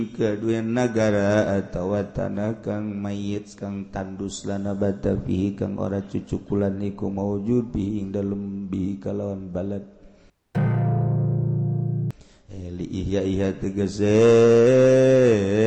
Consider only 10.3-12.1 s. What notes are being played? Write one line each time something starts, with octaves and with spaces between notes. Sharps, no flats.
A#2 D3 F3 G3 G#3